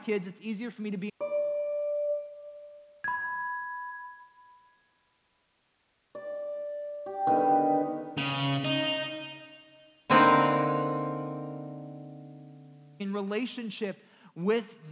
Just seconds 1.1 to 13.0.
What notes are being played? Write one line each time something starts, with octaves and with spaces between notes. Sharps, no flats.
D5
B5 G#6
D5
G4
D3 D#3 G3 B3
C#3
D#4
D3 A#3 C4 D#4 A#4 B4